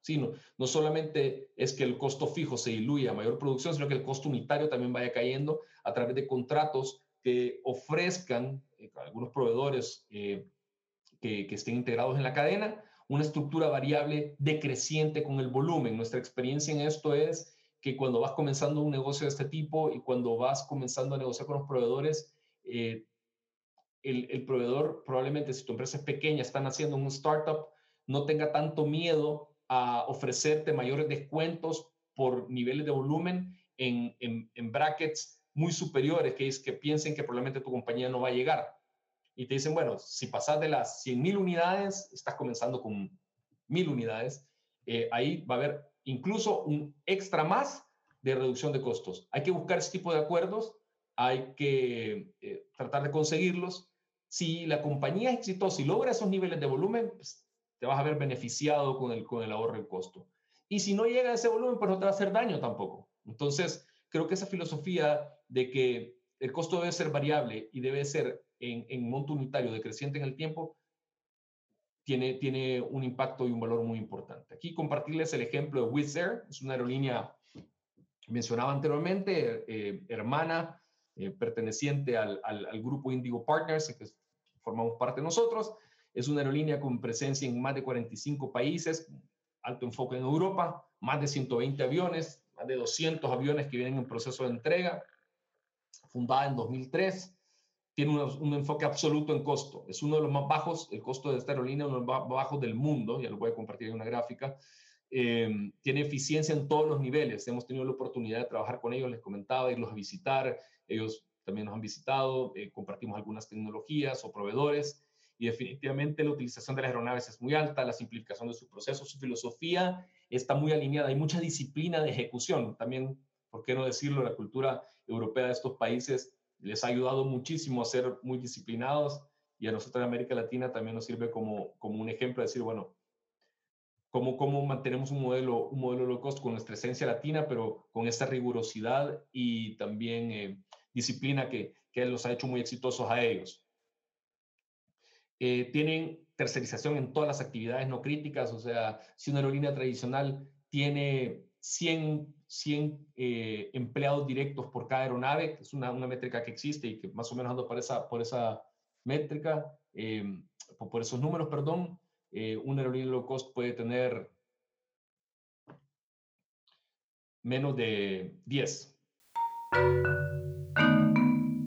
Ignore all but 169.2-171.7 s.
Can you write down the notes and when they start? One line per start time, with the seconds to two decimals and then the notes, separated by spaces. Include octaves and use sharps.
169.36 A#5
169.73 F#2 C#3 F#4 B4 D5 B5
170.05 D3
170.76 D3 D#3 A3 B3 D#4
171.16 B3